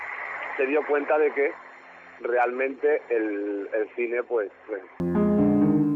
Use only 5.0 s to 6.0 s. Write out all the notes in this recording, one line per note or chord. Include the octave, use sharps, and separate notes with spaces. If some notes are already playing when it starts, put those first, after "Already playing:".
Already playing: F2
G#3
D3
D#3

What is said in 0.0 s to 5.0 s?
se dio cuenta de que realmente el, el cine pues, pues